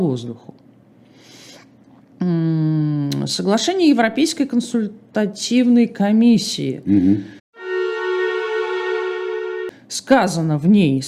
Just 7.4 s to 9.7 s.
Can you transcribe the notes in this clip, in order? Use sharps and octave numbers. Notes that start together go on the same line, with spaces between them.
F#4 A4 A#4